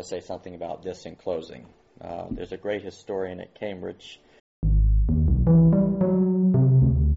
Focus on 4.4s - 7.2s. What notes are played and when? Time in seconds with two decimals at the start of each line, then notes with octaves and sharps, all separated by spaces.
4.63 G#1
5.09 D#2
5.28 B1
5.47 E3
5.73 G3
6.01 F#3
6.54 C3
6.82 D2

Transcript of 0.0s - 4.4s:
to say something about this in closing. Uh, there's a great historian at Cambridge,